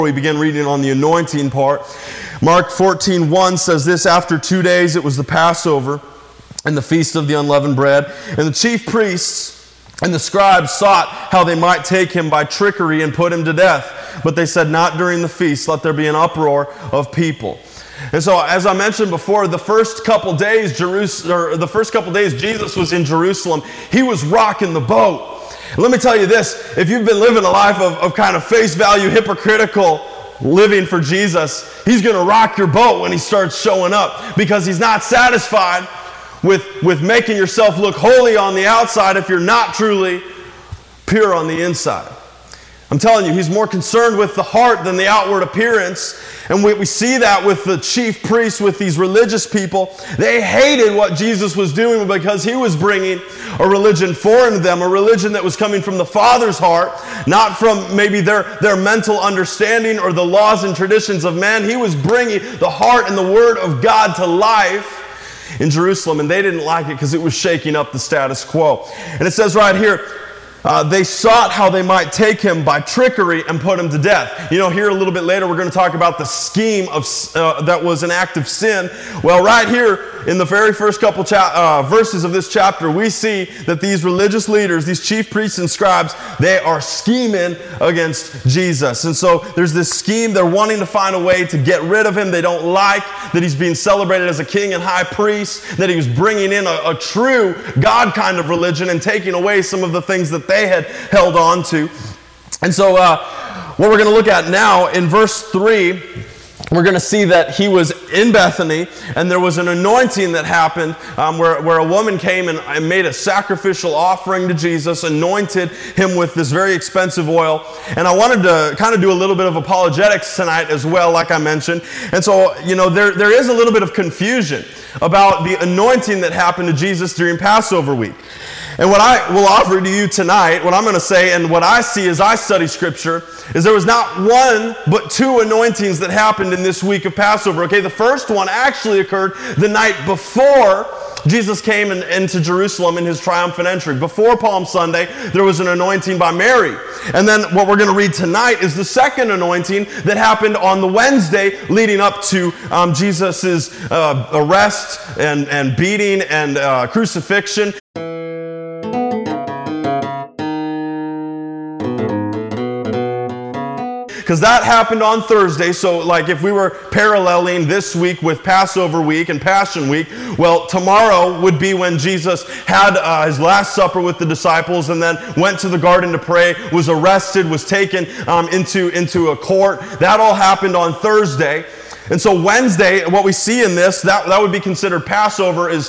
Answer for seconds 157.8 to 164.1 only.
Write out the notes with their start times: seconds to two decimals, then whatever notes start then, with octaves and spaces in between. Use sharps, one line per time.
157.96 E3
158.83 A3
158.93 B3
159.11 A3
159.26 D#3
159.30 C#3
159.47 C#3
159.66 D#3
159.84 C#3
160.02 C#3
160.39 D#3
161.80 A2
161.84 B2
161.98 A2
162.09 G#2
162.33 A2
162.51 A2
162.57 B2
162.85 A2
162.93 B2
163.29 B2
163.54 C#3
163.77 B3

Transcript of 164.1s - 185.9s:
because that happened on Thursday. So, like, if we were paralleling this week with Passover week and Passion week, well, tomorrow would be when Jesus had uh, his Last Supper with the disciples and then went to the garden to pray, was arrested was taken um, into, into a court. That all happened on Thursday. And so Wednesday, what we see in this, that, that would be considered Passover, is